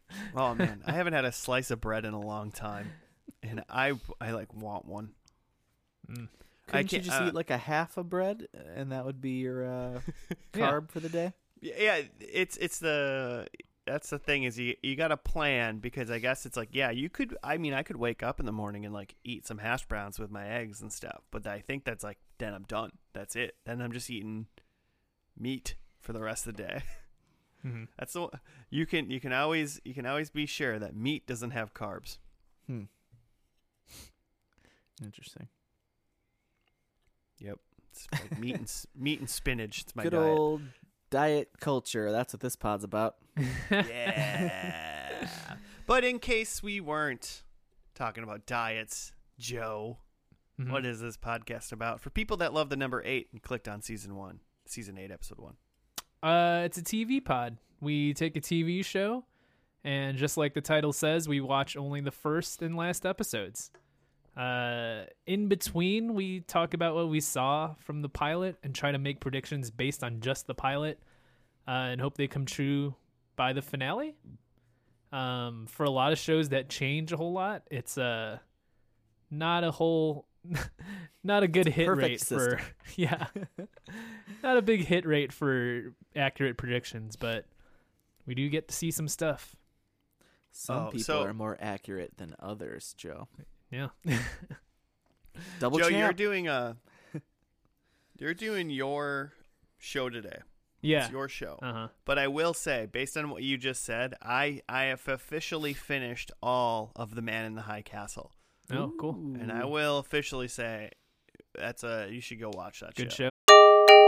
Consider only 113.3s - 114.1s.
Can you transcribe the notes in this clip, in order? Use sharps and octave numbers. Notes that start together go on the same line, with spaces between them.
G#4 D#5 G5 D6
G#4 D#5 G5